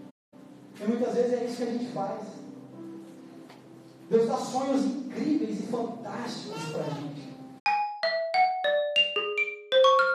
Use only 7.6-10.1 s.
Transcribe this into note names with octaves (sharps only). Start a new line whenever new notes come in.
G#5
E5
F#5
D5
F7
G#4
D7
C5
C#6
F6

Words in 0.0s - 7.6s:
E muitas vezes é isso que a gente faz. Deus dá sonhos incríveis e fantásticos para a gente.